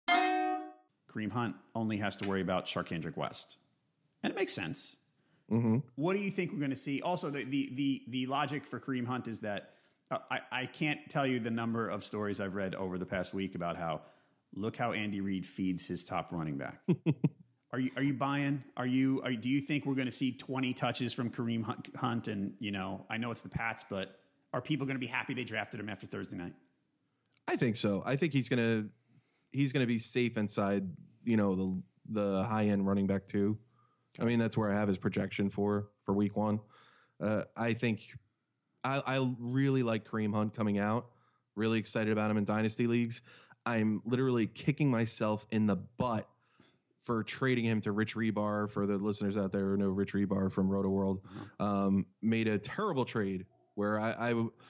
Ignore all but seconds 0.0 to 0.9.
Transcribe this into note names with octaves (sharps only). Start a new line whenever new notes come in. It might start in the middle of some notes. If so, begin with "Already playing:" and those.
D#4 F4 F#4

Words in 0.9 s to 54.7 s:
Kareem Hunt only has to worry about Sharkendrick West, and it makes sense. What do you think we're going to see? Also, the the the, the logic for Kareem Hunt is that uh, I I can't tell you the number of stories I've read over the past week about how look how Andy Reid feeds his top running back. Are you are you buying? Are you are, do you think we're going to see 20 touches from Kareem Hunt, and you know, I know it's the Pats, but are people going to be happy they drafted him after Thursday night? I think so. I think he's gonna he's gonna be safe inside, you know, the the high end running back too. I mean, that's where I have his projection for for week one. Uh, I think I, I really like Kareem Hunt coming out. Really excited about him in dynasty leagues. I'm literally kicking myself in the butt for trading him to Rich Hribar. For the listeners out there who know Rich Hribar from Roto World, um, made a terrible trade where I, I